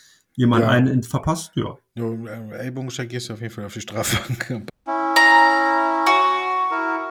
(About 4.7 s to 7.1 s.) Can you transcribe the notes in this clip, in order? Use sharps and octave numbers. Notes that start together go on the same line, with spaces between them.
C#4 E4
A#5
F#4
E4 A#4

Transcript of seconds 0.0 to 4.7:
jemand ja. einen verpasst, ja. Äh, Ellbogencheck gehst du auf jeden Fall auf die Strafbank.